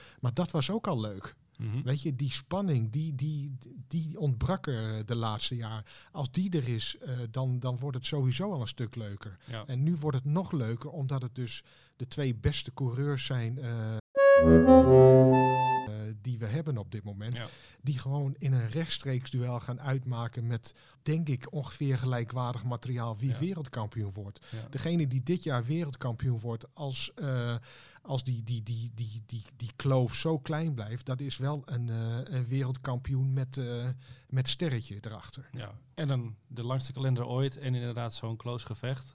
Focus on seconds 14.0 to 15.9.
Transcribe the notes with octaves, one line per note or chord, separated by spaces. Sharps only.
C#5
E2
C4
C3
A5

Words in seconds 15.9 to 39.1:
die we hebben op dit moment. Die gewoon in een rechtstreeks duel gaan uitmaken met, denk ik, ongeveer gelijkwaardig materiaal wie wereldkampioen wordt. Degene die dit jaar wereldkampioen wordt als... Uh, als die, die, die, die, die, die kloof zo klein blijft, dat is wel een, uh, een wereldkampioen met, uh, met sterretje erachter. Ja, en dan de langste kalender ooit en inderdaad zo'n close gevecht.